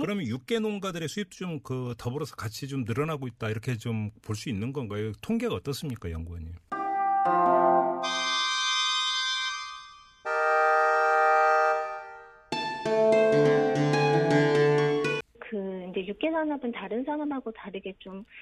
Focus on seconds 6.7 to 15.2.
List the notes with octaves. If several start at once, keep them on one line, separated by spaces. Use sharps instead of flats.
G4
F3
C3
C6 D6 D#6 G6
G4 A#4 D#5 G5 A5
A5
A3
C5
D3
C4
D3
G#5
E3
D3
A4
C#6
B4